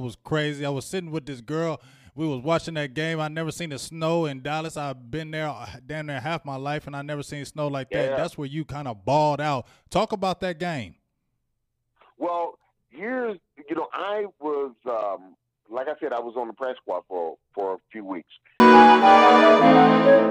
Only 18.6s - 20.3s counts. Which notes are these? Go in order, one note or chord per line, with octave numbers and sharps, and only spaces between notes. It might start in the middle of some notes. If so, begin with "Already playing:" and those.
Already playing: F#3 A#3 D#4 F#4 B4
G#5
A#3 D#4 G#4 B4 D5 G5
F#5
E5
E3 A3 C4 D#4 F5
F#5
C#5